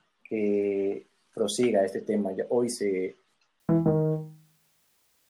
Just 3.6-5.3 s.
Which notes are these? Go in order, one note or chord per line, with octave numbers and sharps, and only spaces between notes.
E3
D#3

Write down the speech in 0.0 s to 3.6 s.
que prosiga este tema? Hoy se,